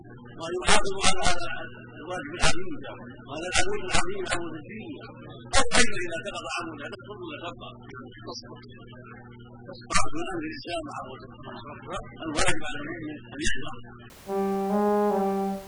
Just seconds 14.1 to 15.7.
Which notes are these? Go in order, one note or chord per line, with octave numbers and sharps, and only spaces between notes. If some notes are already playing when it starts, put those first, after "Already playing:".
G3
G#3
G3